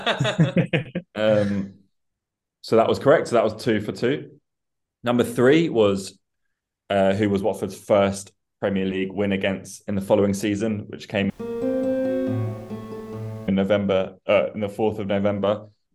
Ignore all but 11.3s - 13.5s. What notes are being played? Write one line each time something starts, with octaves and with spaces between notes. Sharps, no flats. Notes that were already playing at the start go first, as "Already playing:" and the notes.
A#3
C4
C4
F#4
A2
A2
A3
A4
A2